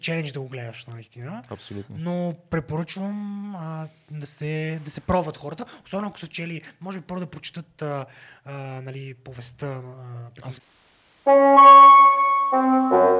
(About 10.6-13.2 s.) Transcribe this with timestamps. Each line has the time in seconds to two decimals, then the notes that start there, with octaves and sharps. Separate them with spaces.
11.27 C#4
11.57 C#6
12.53 C4
12.91 F#2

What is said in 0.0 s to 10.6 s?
челендж да го гледаш, наистина. Абсолютно. Но препоръчвам а, да, се, да се пробват хората, особено ако са чели, може би първо да прочитат а, а, нали, повестта. А, Аз